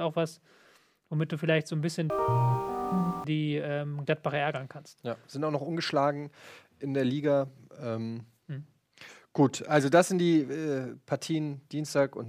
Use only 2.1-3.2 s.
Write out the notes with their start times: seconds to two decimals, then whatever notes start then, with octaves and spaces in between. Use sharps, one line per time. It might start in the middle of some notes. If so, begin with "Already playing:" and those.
Already playing: E4 G4 D#5
2.18 A#4
2.28 A#2
2.34 B2 G3
2.51 G3
2.68 B3
2.83 D4
2.92 F#3
3.00 F3 G3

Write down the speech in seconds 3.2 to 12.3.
die ähm, Gladbacher ärgern kannst. Ja, sind auch noch ungeschlagen in der Liga. Ähm, Hm. Gut, also das sind die äh, Partien Dienstag und